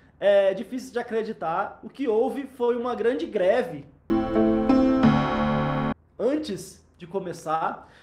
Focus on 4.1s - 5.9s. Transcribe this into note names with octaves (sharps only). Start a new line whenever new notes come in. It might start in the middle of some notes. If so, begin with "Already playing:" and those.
Already playing: A2 C4
A3
C4
D2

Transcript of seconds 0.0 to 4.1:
é difícil de acreditar. O que houve foi uma grande greve